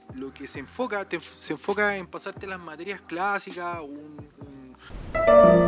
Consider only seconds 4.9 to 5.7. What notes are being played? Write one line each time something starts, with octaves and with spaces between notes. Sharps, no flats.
E5
A#3 D5
F3